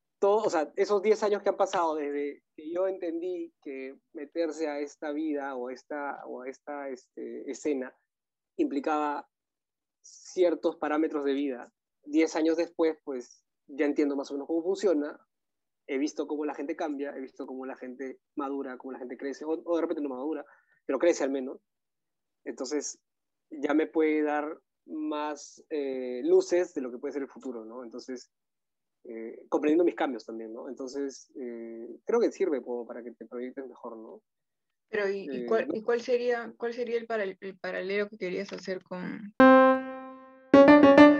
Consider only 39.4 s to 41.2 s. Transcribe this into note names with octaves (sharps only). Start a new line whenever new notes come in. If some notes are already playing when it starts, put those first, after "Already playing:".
Already playing: C4
C#4
D4
C#4
D4